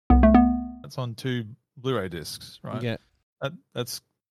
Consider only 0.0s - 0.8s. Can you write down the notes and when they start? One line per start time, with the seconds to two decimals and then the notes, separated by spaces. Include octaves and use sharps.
0.10 C2 B3
0.23 A3
0.34 B3